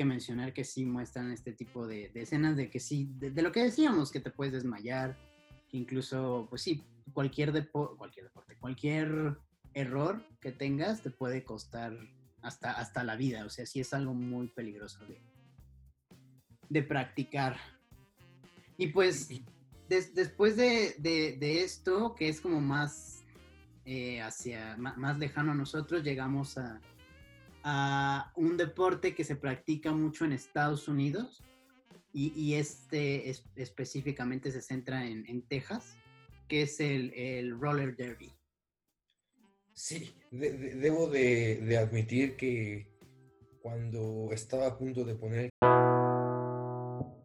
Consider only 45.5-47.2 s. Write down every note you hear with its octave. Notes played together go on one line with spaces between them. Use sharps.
B2 B3 E4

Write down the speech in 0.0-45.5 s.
mencionar que sí muestran este tipo de, escenas de que sí, de, de, lo que decíamos, que te puedes desmayar, incluso, pues sí, cualquier, cualquier deporte, cualquier error que tengas te puede costar hasta, hasta la vida. O sea, sí es algo muy peligroso de, de practicar. Y pues después de, esto, que es como más eh, hacia más, lejano a nosotros, llegamos a, a, un deporte que se practica mucho en Estados Unidos y, este específicamente se centra en, Texas, que es el, roller derby. Sí, debo de, admitir que cuando estaba a punto de poner el